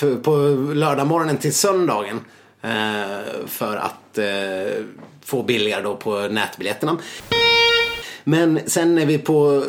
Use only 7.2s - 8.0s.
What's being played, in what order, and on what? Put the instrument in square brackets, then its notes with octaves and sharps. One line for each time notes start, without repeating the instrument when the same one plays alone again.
[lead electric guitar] A#4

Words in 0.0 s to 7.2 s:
på lördagmorgonen till söndagen eh, för att eh, få billigare då på nätbiljetterna.